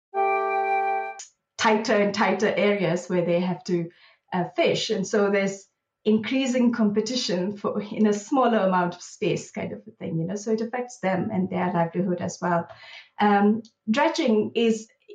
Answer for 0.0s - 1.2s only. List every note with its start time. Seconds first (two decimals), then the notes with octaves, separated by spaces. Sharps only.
0.15 A3 G4 G5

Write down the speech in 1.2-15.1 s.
tighter and tighter areas where they have to uh, fish. And so there's increasing competition for in a smaller amount of space kind of a thing, you know, so it affects them and their livelihood as well. Um, dredging is,